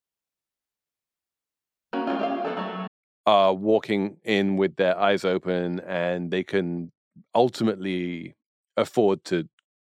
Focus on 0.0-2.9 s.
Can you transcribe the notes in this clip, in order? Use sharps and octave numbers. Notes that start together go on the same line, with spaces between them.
A#3 C#4 F#4
G#3 A#3 C#4 F4
G4 E5 F5
F3 A3 B3 A4
F#3 A3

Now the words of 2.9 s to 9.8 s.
are walking in with their eyes open and they can ultimately afford to